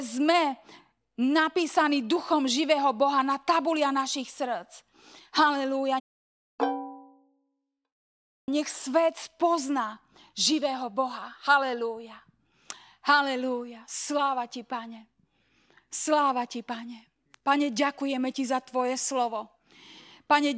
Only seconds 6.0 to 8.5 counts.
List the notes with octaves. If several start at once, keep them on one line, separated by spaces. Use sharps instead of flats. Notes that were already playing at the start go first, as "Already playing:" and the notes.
C#4 B4 G5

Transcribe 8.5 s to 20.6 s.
Nech svet spozná živého Boha. Halelúja. Halelúja. Sláva ti, pane. Sláva ti, pane. Pane, ďakujeme ti za tvoje slovo. Pane,